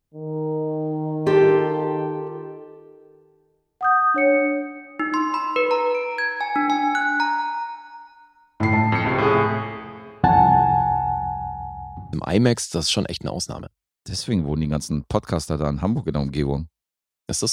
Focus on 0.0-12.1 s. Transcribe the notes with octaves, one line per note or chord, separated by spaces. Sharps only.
D#3
F4 G4 A4
F#5 D#6 G6
D4 C#5 C#7
D#4
C6
B5
B4
A#5
D7
G#6
G#5
D4
G#5
F#6
A#5
A2 C7
A5
F2 C#7
C#2 C3 C7
A2 G#4
C2 F2 F#5 G#5 A5